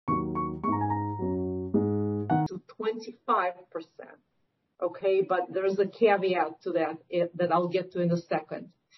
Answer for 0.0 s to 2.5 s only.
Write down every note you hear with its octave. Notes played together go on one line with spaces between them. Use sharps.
D#2 D#3 F#3 C#6
C#6
G#2 G#3 A#5 C#6
G#5
A#5
F#2 F#3
G#2 G#3
D#3 F#5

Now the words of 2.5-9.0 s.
to 25%. Okay, but there's a caveat to that that I'll get to in a second